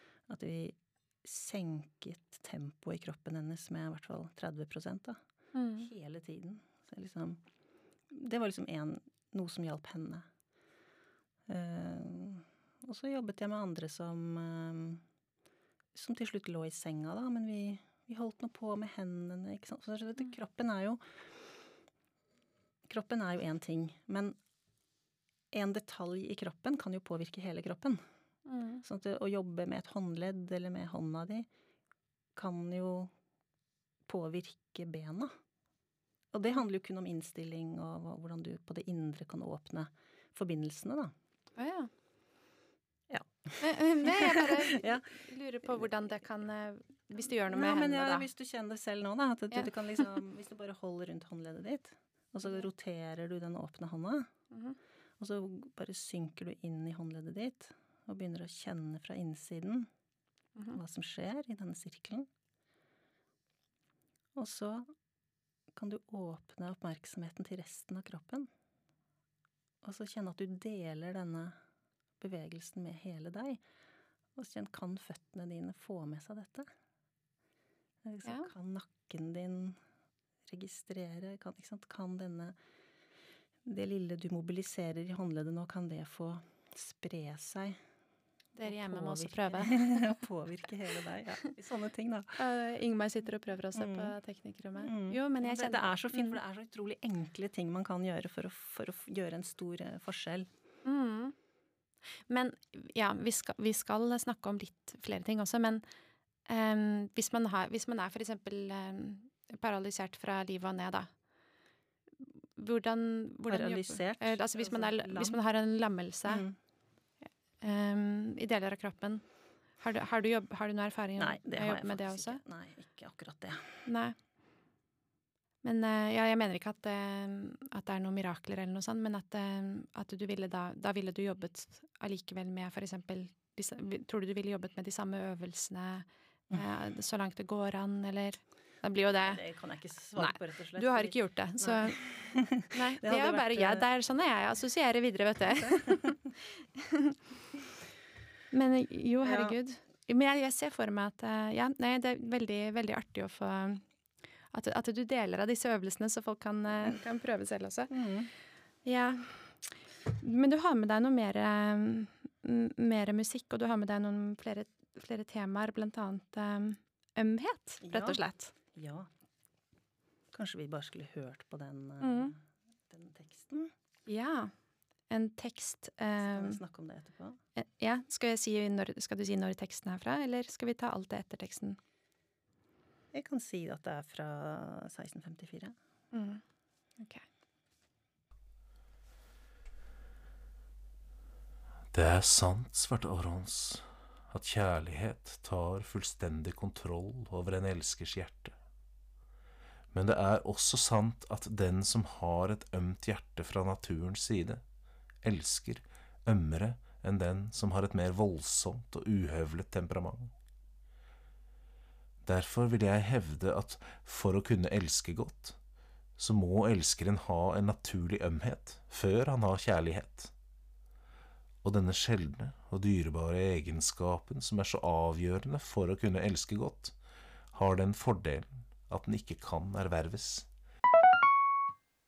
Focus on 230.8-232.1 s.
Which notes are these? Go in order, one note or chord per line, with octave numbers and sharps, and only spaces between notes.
B5
E5
F#5
F6
C#6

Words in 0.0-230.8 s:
At vi senket tempoet i kroppen hennes med i hvert fall 30 da. Mm. Hele tiden. Liksom, det var liksom en, noe som hjalp henne. Uh, og så jobbet jeg med andre som uh, som til slutt lå i senga, da, men vi, vi holdt nå på med hendene, ikke sant. Så dette, mm. kroppen er jo Kroppen er jo én ting, men en detalj i kroppen kan jo påvirke hele kroppen. Mm. Sånn at å jobbe med et håndledd eller med hånda di kan jo påvirke bena. Og det handler jo kun om innstilling og hvordan du på det indre kan åpne forbindelsene, da. Ja, ja. Nei, jeg bare ja. lurer på hvordan det kan eh, Hvis du gjør noe med ja, hendene, ja, da. Hvis du kjenner det selv nå, da. At du, du kan liksom, hvis du bare holder rundt håndleddet ditt, og så roterer du den åpne hånda, mm -hmm. og så bare synker du inn i håndleddet ditt og begynner å kjenne fra innsiden mm -hmm. hva som skjer i denne sirkelen. Og så kan du åpne oppmerksomheten til resten av kroppen. Og så kjenne at du deler denne bevegelsen med hele deg. Og kjenn, kan føttene dine få med seg dette? Liksom, ja. Kan nakken din registrere? Kan, kan denne Det lille du mobiliserer i håndleddet nå, kan det få spre seg? Dere hjemme må også prøve. påvirke hele deg. Ja, sånne ting, da. Uh, Ingmar sitter og prøver å se mm. på teknikkrommet. Mm. Jo, men jeg kjenner det, er så fint, mm. for det er så utrolig enkle ting man kan gjøre for å, for å gjøre en stor uh, forskjell. Mm. Men ja, vi skal, vi skal, snakke om litt flere ting også, men um, hvis, man har, hvis man er for eksempel um, paralysert fra livet og ned, da. Hvordan, hvordan Paralysert? Jobber, altså hvis man, er, hvis man, har en lammelse mm. um, i deler av kroppen. Har du, har du, jobb, har du noe erfaring Nei, det har jeg med det også? Ikke. Nei, ikke akkurat det. Nei. Men eh, ja, jeg mener ikke at, eh, at, det er noen mirakler eller noe sånt, men at, eh, at du ville da, da ville du jobbet allikevel med for eksempel Tror du du ville jobbet med de samme øvelsene mm. så langt det går an, eller det blir jo det. Det kan jeg ikke svare på, rett og slett. Du har ikke gjort det, så Nei. nei det, det er bare vært... ja, Det er sånn jeg assosierer videre, vet du. men jo, herregud. Ja. Men jeg, jeg, ser for meg at Ja, nei, det er veldig, veldig artig å få at, at, du deler av disse øvelsene, så folk kan, eh, kan prøve selv også. Mm. Ja. Men du har med deg noe mer, mer musikk, og du har med deg noen flere, flere temaer, blant annet um, ømhet, rett og slett. Ja. Kanskje vi bare skulle hørt på den, mm. den teksten? Ja. en tekst Skal vi snakke om det etterpå? Ja. Skal, si når, skal, du si når teksten er fra, eller skal vi ta alt det etter teksten? Jeg kan si at det er fra 1654. Mm. Okay. Det er sant, svarte Orons, at kjærlighet tar fullstendig kontroll over en elskers hjerte. Men det er også sant at den som har et ømt hjerte fra naturens side, elsker ømmere enn den som har et mer voldsomt og uhøvlet temperament. Derfor vil jeg hevde at for å kunne elske godt, så må elskeren ha en naturlig ømhet før han har kjærlighet. Og denne sjeldne og dyrebare egenskapen som er så avgjørende for å kunne elske godt, har den fordelen at den ikke kan erverves.